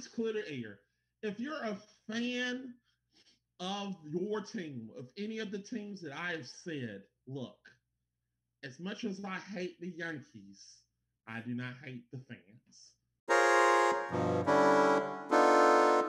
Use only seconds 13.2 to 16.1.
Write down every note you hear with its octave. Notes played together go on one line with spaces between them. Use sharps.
F4 G#4 A#4 C5 C#5 A#5
G2 B2 F3
D3 G3 C#4 D4 E4
B3 D4 D#4 F4 A4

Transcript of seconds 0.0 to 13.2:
clear the air. If you're a fan of your team, of any of the teams that I have said, look, as much as I hate the Yankees, I do not hate the fans.